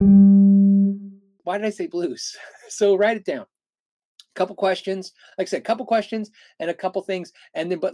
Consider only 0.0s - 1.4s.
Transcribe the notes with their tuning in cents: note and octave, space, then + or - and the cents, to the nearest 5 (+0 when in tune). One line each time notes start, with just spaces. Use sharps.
G3 +15